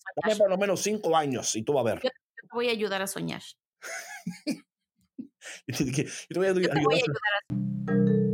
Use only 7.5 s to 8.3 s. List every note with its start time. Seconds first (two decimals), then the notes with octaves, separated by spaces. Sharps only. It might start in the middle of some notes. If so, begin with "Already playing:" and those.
Already playing: C3 E3 G3 D4
7.88 C3 E3 G3 D4 A#4
8.07 A4